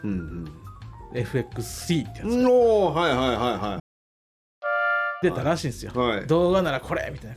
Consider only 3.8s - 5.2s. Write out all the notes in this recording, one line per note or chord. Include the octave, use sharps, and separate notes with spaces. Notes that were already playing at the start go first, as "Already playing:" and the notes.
D5 F5